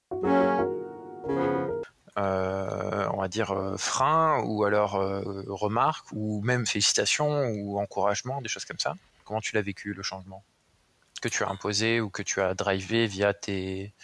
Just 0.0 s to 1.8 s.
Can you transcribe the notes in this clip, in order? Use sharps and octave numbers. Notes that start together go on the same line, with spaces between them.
F#4
F#3 A#3 C#4 G#4
G#4
F#4 A#4
A#4
C#3 F3 B3 G#4
G#4
G#4
A#4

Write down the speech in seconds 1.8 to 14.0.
euh, on va dire, euh, frein ou alors euh, remarque ou même félicitations ou encouragement, des choses comme ça? Comment tu l'as vécu, le changement? Que tu as imposé ou que tu as drivé via tes...